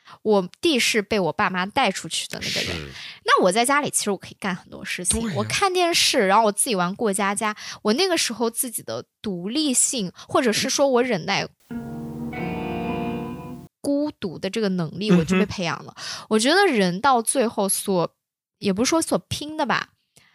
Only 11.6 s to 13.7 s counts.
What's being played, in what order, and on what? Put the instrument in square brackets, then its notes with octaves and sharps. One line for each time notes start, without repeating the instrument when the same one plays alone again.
[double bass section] F#1 C#2 D#3 [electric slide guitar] A#3
[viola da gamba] G2 F3 [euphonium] A#3 [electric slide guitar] E5 F#5
[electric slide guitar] B3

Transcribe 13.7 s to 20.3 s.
孤独的这个能力，我就被培养了。我觉得人到最后所，也不是说所拼的吧，